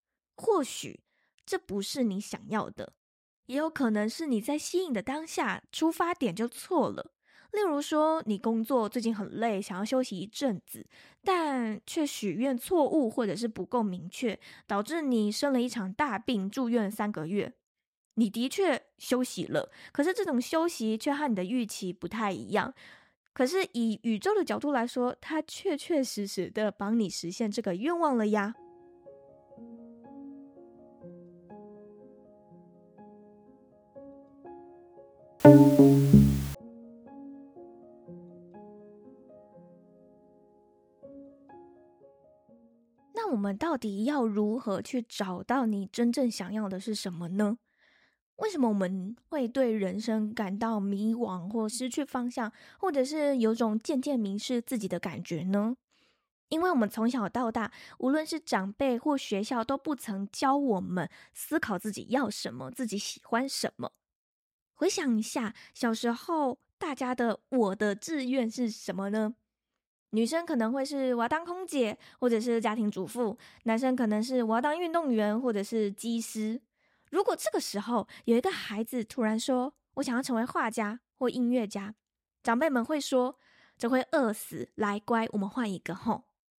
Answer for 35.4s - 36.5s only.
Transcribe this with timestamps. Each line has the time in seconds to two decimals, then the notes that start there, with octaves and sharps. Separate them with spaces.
35.45 C#3 D4
35.79 C#3
36.13 C#2